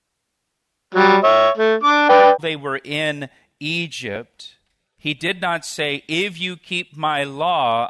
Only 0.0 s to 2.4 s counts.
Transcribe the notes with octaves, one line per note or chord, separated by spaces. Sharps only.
F#3 G3
C#5 E5
A3
D4 D6
B4 D5 G5